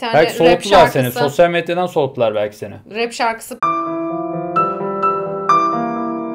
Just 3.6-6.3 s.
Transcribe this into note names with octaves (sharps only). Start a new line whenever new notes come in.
E4 D6
E4
F3
F3
G3 E6
G3
G3 E6
G3
E4 D6
A#3
E4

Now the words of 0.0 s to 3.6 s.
tane belki rap soğuttular seni. şarkısı. Sosyal medyadan soğuttular belki seni. rap şarkısı